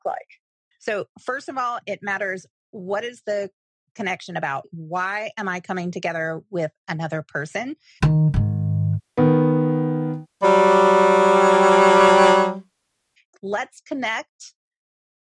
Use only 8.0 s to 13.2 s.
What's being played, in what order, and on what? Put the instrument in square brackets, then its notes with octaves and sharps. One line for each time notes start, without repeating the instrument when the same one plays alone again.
[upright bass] D#3
G#2 D#3
[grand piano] D#3 B3
[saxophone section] F#3 G3